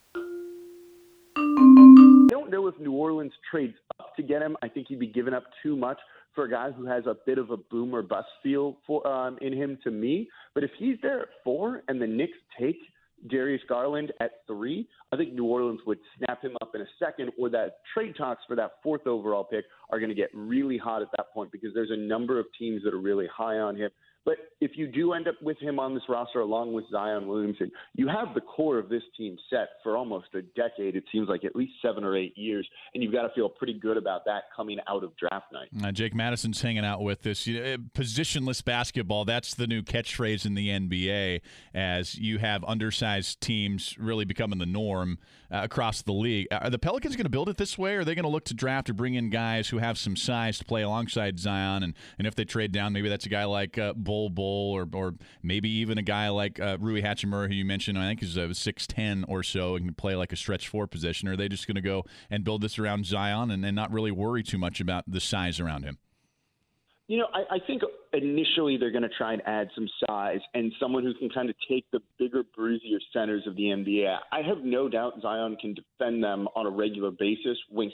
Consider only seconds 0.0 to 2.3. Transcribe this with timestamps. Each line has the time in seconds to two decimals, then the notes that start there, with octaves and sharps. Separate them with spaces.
0.15 F4
1.36 D4
1.57 C4
1.77 C4
1.97 D4